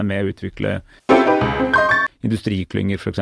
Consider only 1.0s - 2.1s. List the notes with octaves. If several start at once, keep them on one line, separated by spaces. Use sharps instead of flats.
C4 C#4 E4 F4 G4 A4
D#4 G4 B4
C#2
C4
D#5 C6 G6
C#6 A6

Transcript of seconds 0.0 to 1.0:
er med å utvikle